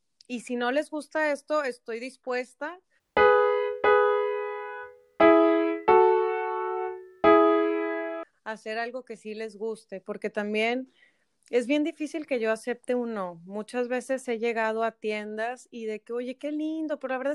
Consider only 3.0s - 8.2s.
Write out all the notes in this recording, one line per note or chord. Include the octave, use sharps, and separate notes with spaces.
G#4 B4
G#4 B4
E4 G#4
F#4 A4
E4 G#4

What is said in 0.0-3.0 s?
y, si no les gusta esto, estoy dispuesta